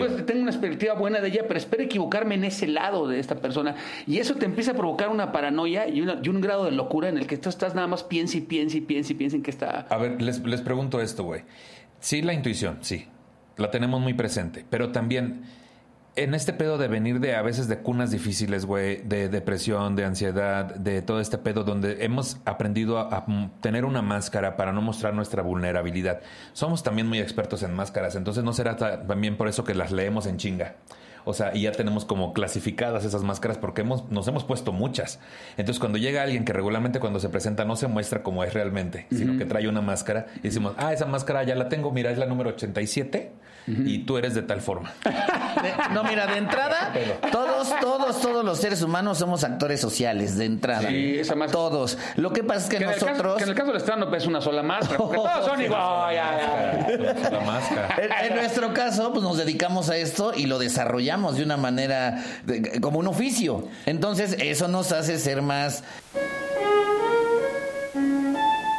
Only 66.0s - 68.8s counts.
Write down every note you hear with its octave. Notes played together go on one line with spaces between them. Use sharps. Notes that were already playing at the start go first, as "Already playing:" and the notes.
C#5
G#4
A#4
C#5
C#4
A5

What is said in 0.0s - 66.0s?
Tengo, tengo una expectativa buena de ella, pero espero equivocarme en ese lado de esta persona. Y eso te empieza a provocar una paranoia y, una- y un grado de locura en el que tú estás nada más piensa y piensa y piensa y piensa en que está... A ver, les, les pregunto esto, güey. Sí, la intuición, sí. La tenemos muy presente. Pero también, en este pedo de venir de a veces de cunas difíciles, güey, de depresión, de ansiedad, de todo este pedo donde hemos aprendido a, tener una máscara para no mostrar nuestra vulnerabilidad. Somos también muy expertos en máscaras, entonces no será ta- también por eso que las leemos en chinga. O sea, y ya tenemos como clasificadas esas máscaras porque hemos, nos hemos puesto muchas. Entonces, cuando llega alguien que regularmente cuando se presenta no se muestra como es realmente, sino que trae una máscara y decimos, ah, esa máscara ya la tengo, mira, es la número 87 y tú eres de tal forma. De- no, mira, de entrada, todos, todos, todos los seres humanos somos actores sociales, de entrada. Sí, esa más- Todos. Lo que pasa es que, Que en, caso, nosotros. que en el caso del stand-up es una sola máscara, porque todos son igual. ya, ya. la máscara. En, en nuestro caso, pues nos dedicamos a esto y lo desarrollamos de una manera de- como un oficio. Entonces, eso nos hace ser más